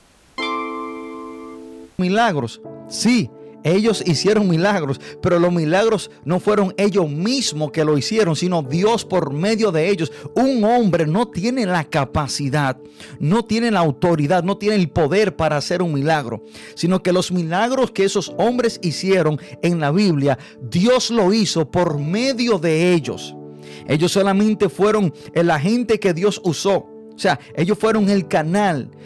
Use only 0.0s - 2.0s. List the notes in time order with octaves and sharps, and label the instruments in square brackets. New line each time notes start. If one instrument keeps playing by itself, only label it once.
[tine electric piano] C4 E4 A4 [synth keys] C6 D6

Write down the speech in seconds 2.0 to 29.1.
milagros. Sí, ellos hicieron milagros, pero los milagros no fueron ellos mismos que lo hicieron, sino Dios por medio de ellos. Un hombre no tiene la capacidad, no tiene la autoridad, no tiene el poder para hacer un milagro, sino que los milagros que esos hombres hicieron en la Biblia, Dios lo hizo por medio de ellos. Ellos solamente fueron el agente que Dios usó. O sea, ellos fueron el canal,